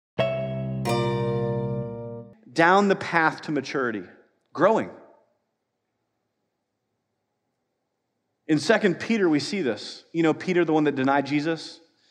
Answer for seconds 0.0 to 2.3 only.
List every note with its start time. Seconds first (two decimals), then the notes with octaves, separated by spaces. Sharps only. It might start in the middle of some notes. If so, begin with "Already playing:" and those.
0.19 C2 C#5 E5
0.85 A#2 A#4 D5